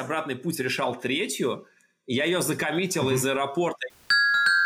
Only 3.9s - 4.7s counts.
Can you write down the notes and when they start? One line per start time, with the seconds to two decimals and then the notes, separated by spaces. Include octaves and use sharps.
4.10 F6 G#6
4.34 F6
4.46 G6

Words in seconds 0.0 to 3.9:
обратный путь решал третью. Я ее закоммитил mm-hmm. из аэропорта, я